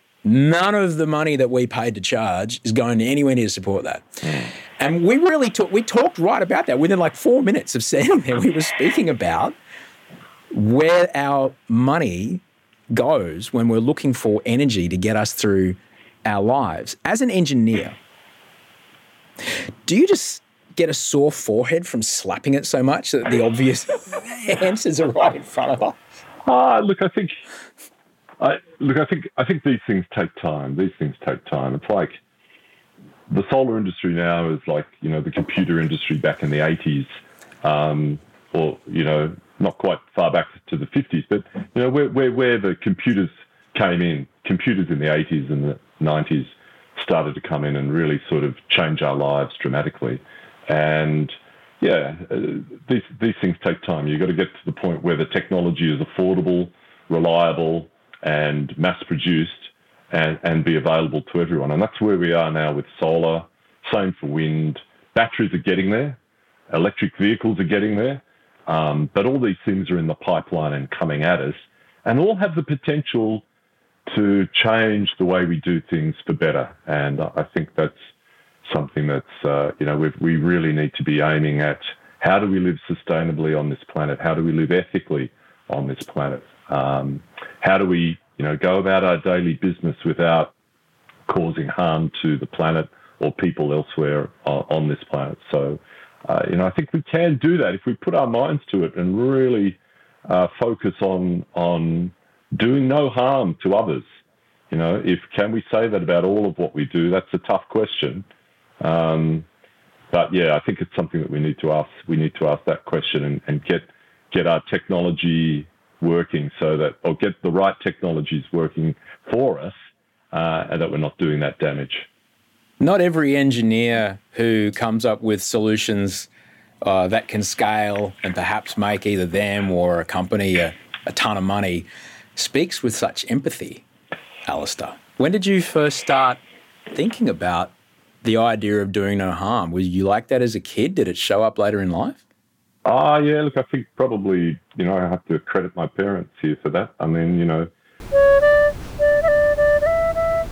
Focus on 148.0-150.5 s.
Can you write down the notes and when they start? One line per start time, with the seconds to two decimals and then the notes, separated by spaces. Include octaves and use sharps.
148.13 C#5
148.41 D5
148.99 D5
149.23 E5
149.28 D5
149.57 D5
149.81 D5
149.86 E5
150.15 E5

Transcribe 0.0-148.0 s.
None of the money that we paid to charge is going to anywhere near to support that. And we really talked, we talked right about that within like four minutes of standing there. We were speaking about where our money goes when we're looking for energy to get us through our lives. As an engineer, do you just get a sore forehead from slapping it so much that the obvious answers are right in front of us? Ah, look, I think, I look, I think, I think these things take time. These things take time. It's like the solar industry now is like you know the computer industry back in the eighties, um, or you know not quite far back to the fifties, but you know where, where where the computers came in, computers in the eighties and the nineties started to come in and really sort of change our lives dramatically, and yeah, uh, these these things take time. You've got to get to the point where the technology is affordable, reliable, and mass produced, and, and be available to everyone. And that's where we are now with solar. Same for wind. Batteries are getting there. Electric vehicles are getting there. Um, but all these things are in the pipeline and coming at us, and all have the potential to change the way we do things for better. And I think that's something that's uh, you know we really need to be aiming at how do we live sustainably on this planet? How do we live ethically on this planet? Um, how do we you know go about our daily business without causing harm to the planet or people elsewhere on, on this planet? So uh, you know I think we can do that if we put our minds to it and really uh, focus on on doing no harm to others. You know, if can we say that about all of what we do? That's a tough question. Um, but yeah, I think it's something that we need to ask. We need to ask that question and, and get get our technology working so that, or get the right technologies working for us, uh, and that we're not doing that damage. Not every engineer who comes up with solutions uh, that can scale and perhaps make either them or a company a, a ton of money speaks with such empathy, Alistair. When did you first start thinking about the idea of doing no harm? Was you like that as a kid? Did it show up later in life? Ah, yeah. Look, I think probably you know I have to credit my parents here for that. I mean, you know,